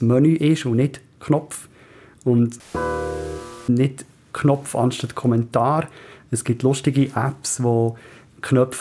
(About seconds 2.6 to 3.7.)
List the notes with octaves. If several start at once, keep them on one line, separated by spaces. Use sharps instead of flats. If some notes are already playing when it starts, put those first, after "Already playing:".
D#2 A#2 B4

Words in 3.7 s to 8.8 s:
nicht Knopf anstatt Kommentar. Es gibt lustige Apps, wo Knöpfe